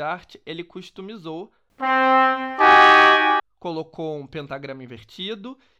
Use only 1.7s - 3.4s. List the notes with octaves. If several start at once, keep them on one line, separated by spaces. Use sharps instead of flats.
C4
D#4 F#4 G4 G#5